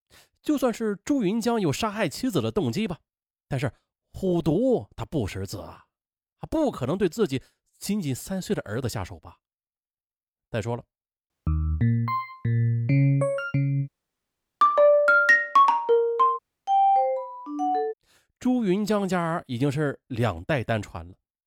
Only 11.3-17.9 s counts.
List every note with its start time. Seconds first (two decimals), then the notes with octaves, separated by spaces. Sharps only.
11.47 D#2
11.81 A#2
12.08 C6
12.45 A#2
12.89 C#3
13.21 C#5
13.38 F6
13.54 C#3
14.61 D6
14.78 D5
15.08 F6
15.29 A#6
15.55 C#6
15.68 A#5
15.89 A#4
16.20 C6
16.67 G5
16.96 C5
17.16 B5
17.46 D4
17.59 F#5
17.75 A4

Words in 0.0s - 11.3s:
就算是朱云江有杀害妻子的动机吧，但是。虎毒他不食子啊，他不可能对自己仅仅三岁的儿子下手吧？再说了，